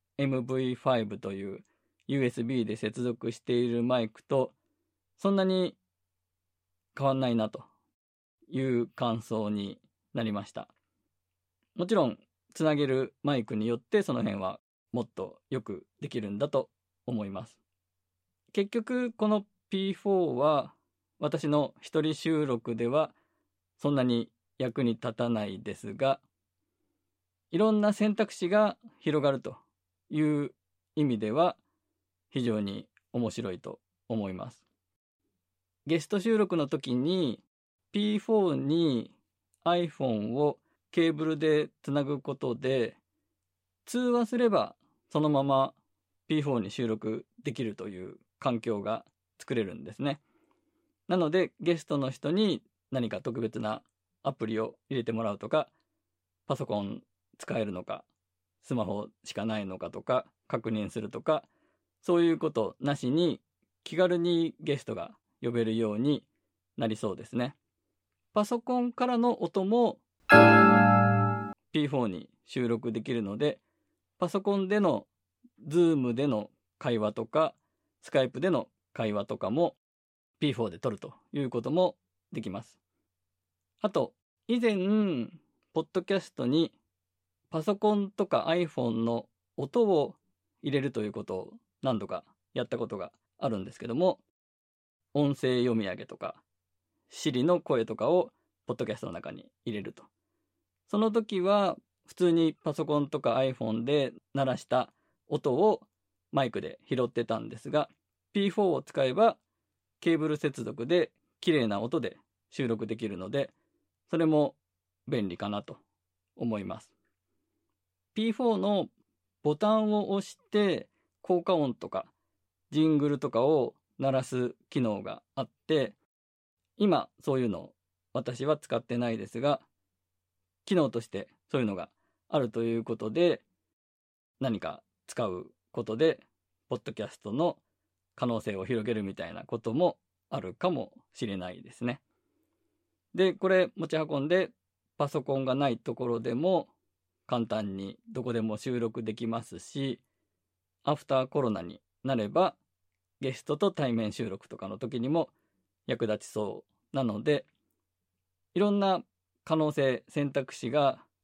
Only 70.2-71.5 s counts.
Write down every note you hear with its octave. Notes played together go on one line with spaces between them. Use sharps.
A2 G3 D4 F5 G#5 E6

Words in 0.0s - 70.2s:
MV5 という USB で接続しているマイクと そんなに変わんないなという感想になりました。もちろん、つなげるマイクによってその辺はもっとよくできるんだと思います。結局、この P4 は 私の一人収録ではそんなに役に立たないですが、いろんな選択肢が広がるという意味では非常に面白いと思います。ゲスト収録の時に P4 に iPhone を ケーブルでつなぐことで通話すればそのまま P4 に収録できるという環境が 作れるんですね。なので、ゲストの人に何か特別なアプリを入れてもらうとか、パソコン使えるのか、スマホしかないのかとか、確認するとか、そういうことなしに気軽にゲストが呼べるようになりそうですね。パソコンからの音も